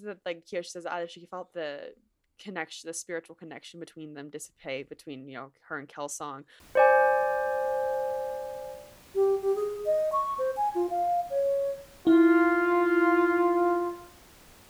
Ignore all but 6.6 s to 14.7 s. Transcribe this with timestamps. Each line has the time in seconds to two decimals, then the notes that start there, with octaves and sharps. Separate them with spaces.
6.75 C5 D5 G#5
9.15 G4
9.42 G4
9.56 G#4
9.86 D#5
10.12 C#6
10.39 C5
10.57 G#5
10.75 F4
10.90 F5
11.30 C#5
12.07 E4 F4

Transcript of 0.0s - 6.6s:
said like Kyoshi says either she felt the connection, the spiritual connection between them dissipate between you know her and Kelsang,